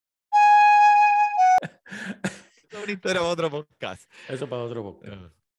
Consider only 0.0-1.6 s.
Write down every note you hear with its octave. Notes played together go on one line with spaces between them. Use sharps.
G#5
F#5